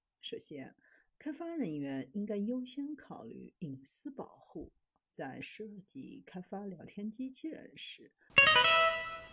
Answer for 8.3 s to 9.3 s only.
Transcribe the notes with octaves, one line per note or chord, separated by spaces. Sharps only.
C#5
D#5
B4
E5